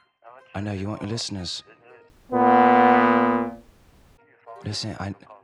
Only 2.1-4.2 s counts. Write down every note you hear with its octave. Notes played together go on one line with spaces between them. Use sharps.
A#2 B3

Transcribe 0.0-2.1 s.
I know you want your listeners.